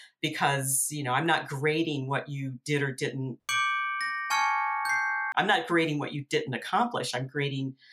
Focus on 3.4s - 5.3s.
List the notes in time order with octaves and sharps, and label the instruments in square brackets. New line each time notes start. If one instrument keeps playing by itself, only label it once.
[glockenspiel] D6 G6 C#7 D7 F#7
A#6
G#5 A5 C#6 F6 G#6 C#7
G6 C7